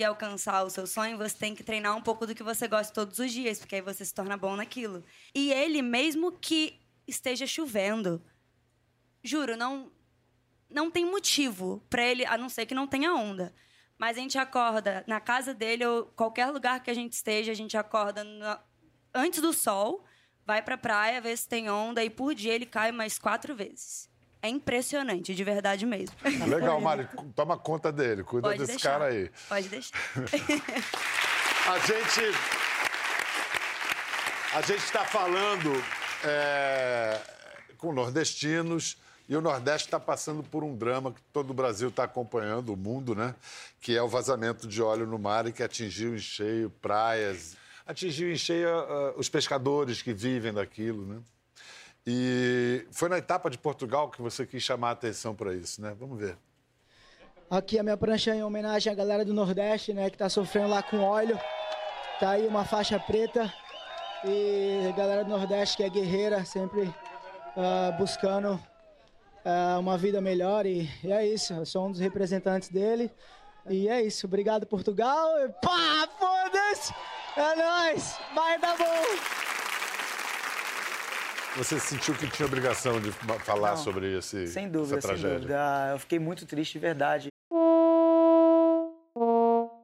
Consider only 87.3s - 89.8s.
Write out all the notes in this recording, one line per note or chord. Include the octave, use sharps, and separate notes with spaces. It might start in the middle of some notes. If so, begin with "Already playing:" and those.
E4
A#3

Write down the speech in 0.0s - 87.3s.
alcançar o seu sonho, você tem que treinar um pouco do que você gosta todos os dias, porque aí você se torna bom naquilo. E ele, mesmo que esteja chovendo, juro, não não tem motivo para ele, a não ser que não tenha onda. Mas a gente acorda na casa dele ou qualquer lugar que a gente esteja, a gente acorda antes do sol vai pra praia, vê se tem onda e por dia ele cai mais quatro vezes. É impressionante, de verdade mesmo. Legal, Mari. Toma conta dele, cuida Pode desse deixar. cara aí. Pode deixar. a gente. A gente está falando é, com nordestinos e o Nordeste está passando por um drama que todo o Brasil está acompanhando, o mundo, né? Que é o vazamento de óleo no mar e que atingiu em cheio praias atingiu em cheia uh, os pescadores que vivem daquilo, né? E foi na etapa de Portugal que você quis chamar a atenção para isso, né? Vamos ver. Aqui a minha prancha em homenagem à galera do Nordeste, né, que está sofrendo lá com óleo. Tá aí uma faixa preta e a galera do Nordeste que é guerreira, sempre uh, buscando uh, uma vida melhor e, e, é isso. Eu sou um dos representantes dele e é isso. Obrigado Portugal. E pá, foda-se! É nóis! Vai dar bom! Você sentiu que tinha obrigação de falar Não, sobre esse, sem dúvida, essa tragédia? Sem dúvida. Eu fiquei muito triste de verdade.